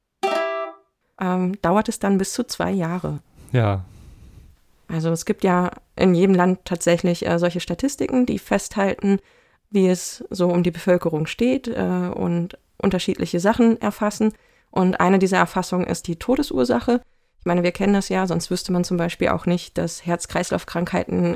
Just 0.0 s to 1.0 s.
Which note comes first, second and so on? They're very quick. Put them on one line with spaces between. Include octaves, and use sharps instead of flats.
G4 E5 D#4 E4